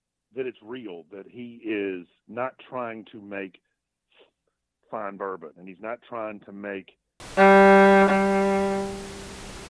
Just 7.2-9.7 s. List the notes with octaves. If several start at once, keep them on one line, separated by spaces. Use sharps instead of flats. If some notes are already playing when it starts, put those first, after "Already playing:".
G3
G3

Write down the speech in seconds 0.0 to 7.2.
that it's real that he is not trying to make fine bourbon, and he's not trying to make